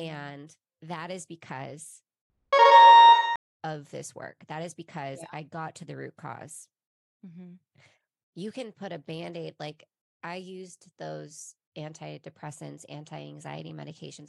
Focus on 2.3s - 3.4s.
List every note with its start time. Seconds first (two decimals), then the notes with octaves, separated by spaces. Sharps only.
2.53 C#5
2.59 A#4
2.65 C#5
2.71 A#5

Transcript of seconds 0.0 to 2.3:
And that is because